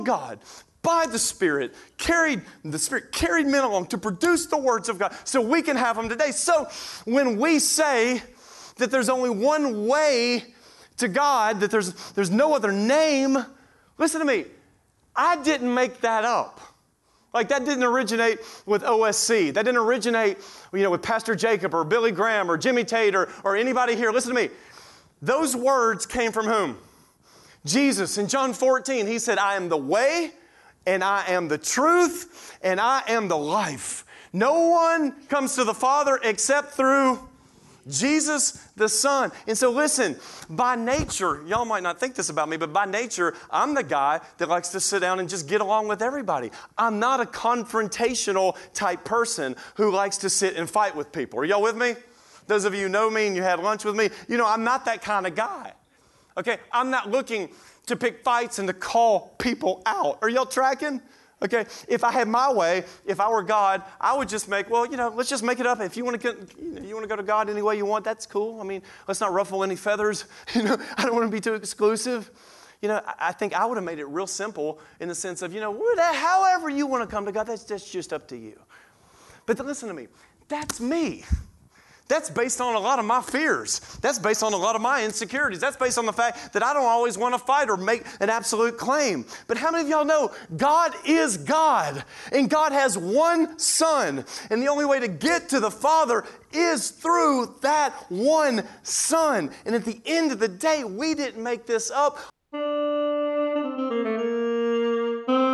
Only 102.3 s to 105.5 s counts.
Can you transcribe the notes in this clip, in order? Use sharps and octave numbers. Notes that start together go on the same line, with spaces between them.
D4
D4
C4
C4
A#3
A3
A#3
C4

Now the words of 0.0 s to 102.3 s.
God by the Spirit, carried the Spirit carried men along to produce the words of God so we can have them today. So when we say that there's only one way to God, that there's, there's no other name, listen to me. I didn't make that up. Like that didn't originate with OSC. That didn't originate, you know, with Pastor Jacob or Billy Graham or Jimmy Tate or, or anybody here. Listen to me. Those words came from whom? Jesus in John 14, he said, I am the way and I am the truth and I am the life. No one comes to the Father except through Jesus the Son. And so, listen, by nature, y'all might not think this about me, but by nature, I'm the guy that likes to sit down and just get along with everybody. I'm not a confrontational type person who likes to sit and fight with people. Are y'all with me? Those of you know me and you had lunch with me, you know, I'm not that kind of guy. Okay? I'm not looking to pick fights and to call people out. Are y'all tracking? Okay, if I had my way, if I were God, I would just make, well, you know, let's just make it up. If you want to, you want to go to God any way you want, that's cool. I mean, let's not ruffle any feathers. You know, I don't want to be too exclusive. You know, I think I would have made it real simple in the sense of, you know, however you want to come to God, that's, just up to you. But listen to me, that's me. That's based on a lot of my fears. That's based on a lot of my insecurities. That's based on the fact that I don't always want to fight or make an absolute claim. But how many of y'all know God is God and God has one Son? And the only way to get to the Father is through that one Son. And at the end of the day, we didn't make this up.